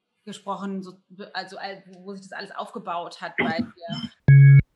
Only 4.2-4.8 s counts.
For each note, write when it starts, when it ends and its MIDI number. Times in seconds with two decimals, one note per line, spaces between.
4.28 4.59 49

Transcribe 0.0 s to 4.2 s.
gesprochen, so, also wo sich das alles aufgebaut hat bei dir.